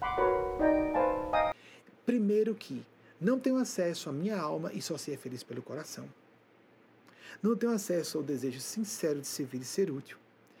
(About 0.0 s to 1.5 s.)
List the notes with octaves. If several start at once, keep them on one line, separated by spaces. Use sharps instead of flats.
F#5 B5 C6 D6
F#4 A#4 B4 C#5 F#5
D#4 D5 D#5 G5 A#5
B4 C5 F5 G#5 A5
D#5 F5 G5 G#5 A#5 D#6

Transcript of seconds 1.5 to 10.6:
primeiro que não tenho acesso à minha alma e só ser feliz pelo coração. Não tenho acesso ao desejo sincero de servir e ser útil.